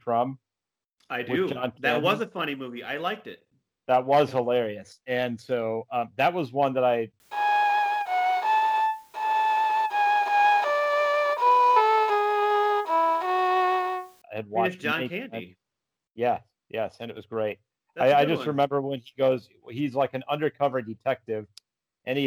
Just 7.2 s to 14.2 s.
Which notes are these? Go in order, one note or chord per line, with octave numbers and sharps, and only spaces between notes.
G#5
F#5
A5
A5
G#5
G#5
D5
B4
A4
G#4
E4
F#4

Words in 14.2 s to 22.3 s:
had watched. John Candy. Yes, yes, and it was great. I, I, just one. remember when he goes, he's like an undercover detective, and he